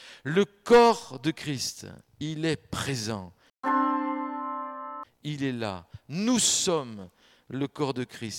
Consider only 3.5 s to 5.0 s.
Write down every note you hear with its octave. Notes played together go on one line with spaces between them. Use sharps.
C4 D4 A5 C6